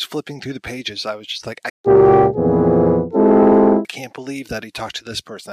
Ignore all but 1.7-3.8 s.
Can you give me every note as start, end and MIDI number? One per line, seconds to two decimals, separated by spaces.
1.87 2.25 37
1.87 2.25 46
1.87 2.25 58
1.87 2.25 66
1.87 2.25 67
2.35 3.04 41
2.35 3.04 46
2.35 3.04 52
2.35 3.04 59
2.35 3.04 60
2.35 3.04 68
3.14 3.78 56
3.14 3.78 60
3.14 3.78 64
3.14 3.78 65
3.14 3.78 67
3.14 3.78 69